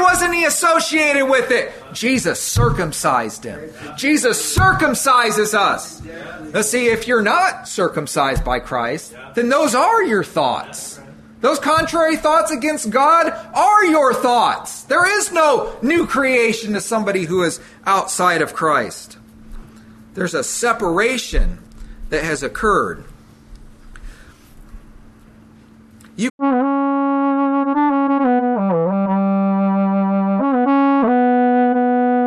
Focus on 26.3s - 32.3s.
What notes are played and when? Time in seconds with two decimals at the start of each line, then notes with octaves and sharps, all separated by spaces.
26.42 C#4
26.53 B3
26.63 C#4
27.65 C#4
27.75 D4
27.91 C#4
28.08 C#4
28.19 C#4
28.25 B3
28.41 B3
28.58 G3
28.74 E3
28.86 F#3
28.91 G3
29.08 G3
30.42 C#4
30.54 B3
30.66 C#4
31.03 A3
31.07 B3
31.74 B3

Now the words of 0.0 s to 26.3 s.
wasn't he associated with it? Jesus circumcised him. Jesus circumcises us. Now, see, if you're not circumcised by Christ, then those are your thoughts. Those contrary thoughts against God are your thoughts. There is no new creation to somebody who is outside of Christ. There's a separation that has occurred. you